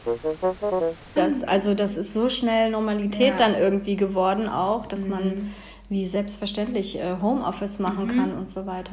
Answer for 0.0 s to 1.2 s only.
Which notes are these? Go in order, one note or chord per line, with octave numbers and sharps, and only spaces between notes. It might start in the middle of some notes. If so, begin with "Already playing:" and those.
A#2
D#3
F#3
G#3
F#3
E3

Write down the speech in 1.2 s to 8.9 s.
Das, also das ist so schnell Normalität Ja. Mhm. dann irgendwie geworden auch, dass man wie selbstverständlich äh, Homeoffice machen kann und so weiter.